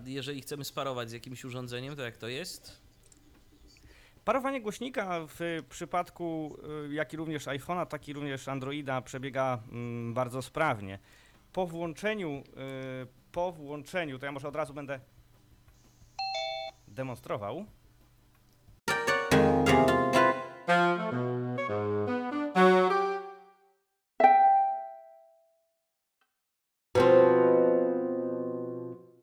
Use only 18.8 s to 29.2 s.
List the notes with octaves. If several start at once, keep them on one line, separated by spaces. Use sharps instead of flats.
A#4 D5 G5
C#5 D5 F#5
F2 D#3 G#3 G#5
E2 C3 G#4 F5
F4
C4 E4 F4 B4
F3
A3
B2
C#5
G#2
B3
D4
F#3
G4
E5 G5
B2 F3 C4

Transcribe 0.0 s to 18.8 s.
Jeżeli chcemy sparować z jakimś urządzeniem, to jak to jest? Parowanie głośnika w przypadku y, jak i również iPhone'a, tak i również Androida przebiega mm, bardzo sprawnie. Po włączeniu, y, po włączeniu, to ja może od razu będę demonstrował.